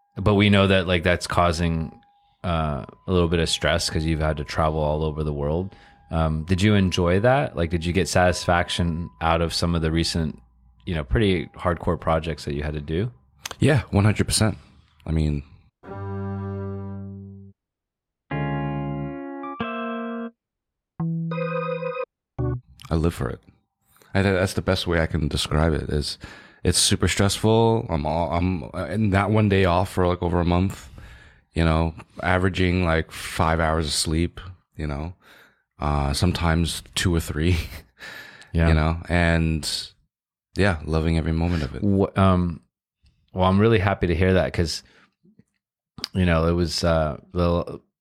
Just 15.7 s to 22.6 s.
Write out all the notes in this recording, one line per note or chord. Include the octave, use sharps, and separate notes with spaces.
G2 G3
C#2 D3 G#3 C#4 F4
D6
A#3 C5 E5
E3
B4 C5 D#6
D2 B2 D4 F#4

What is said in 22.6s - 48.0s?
I live for it. I that's the best way I can describe it. Is it's super stressful. I'm all I'm in that one day off for like over a month. You know, averaging like five hours of sleep. You know, uh, sometimes two or three. Yeah. You know, and yeah, loving every moment of it. Um, well, I'm really happy to hear that because, you know, it was uh, the